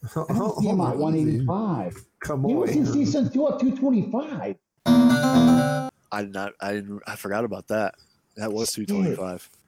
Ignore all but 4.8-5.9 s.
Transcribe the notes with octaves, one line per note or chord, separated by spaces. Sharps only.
E2 A#3
D3 D4
C4
E2 A#3
C4
D3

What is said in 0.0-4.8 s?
I don't see him at 185. He was in Kamoy. season two at 225.